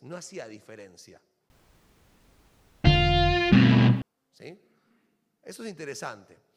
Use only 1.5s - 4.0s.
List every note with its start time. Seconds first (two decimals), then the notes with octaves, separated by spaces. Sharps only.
2.85 E1 D3 F4
3.52 B2 G3 A3 C4